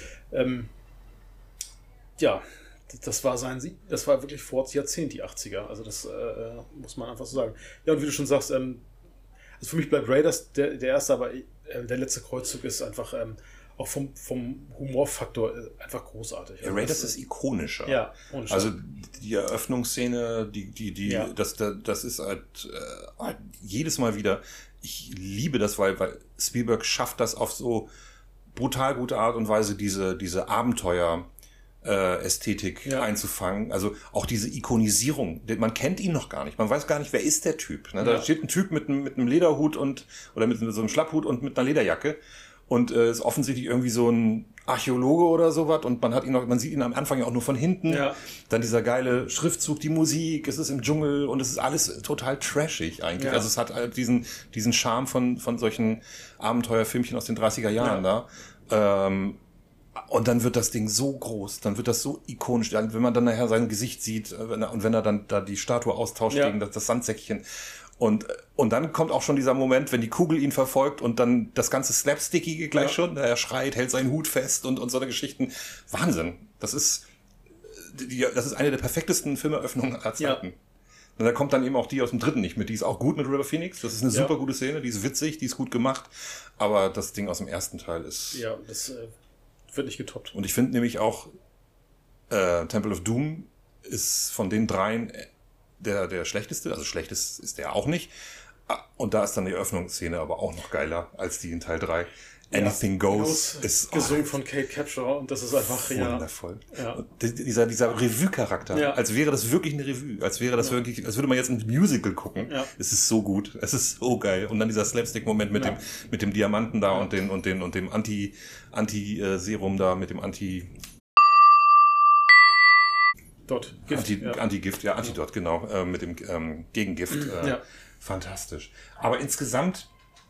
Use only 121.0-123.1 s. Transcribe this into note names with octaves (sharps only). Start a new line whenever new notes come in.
D6
B6